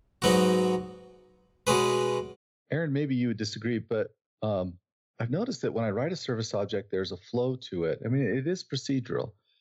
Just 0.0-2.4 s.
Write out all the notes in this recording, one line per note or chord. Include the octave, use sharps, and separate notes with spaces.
G#2 F#3 B3 D#4 F#4
B2 G#3 C#4 G#4 B4